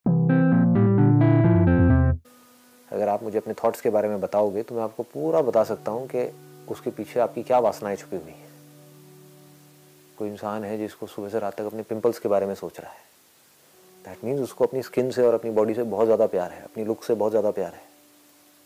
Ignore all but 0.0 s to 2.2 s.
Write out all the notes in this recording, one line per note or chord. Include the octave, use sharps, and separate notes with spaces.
C2 E3
C4
A#2 F3
A2 G3
A#2 D3
E4
A2 F3
G2
F2 C4
F2
E2 C3